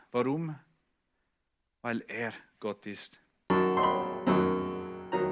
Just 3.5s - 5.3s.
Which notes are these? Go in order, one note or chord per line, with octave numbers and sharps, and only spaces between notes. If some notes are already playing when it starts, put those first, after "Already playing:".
Already playing: F#2 D#3 F#3 A5
C6
B5
F#2 D#3 F#3
D#3 F#3 A#5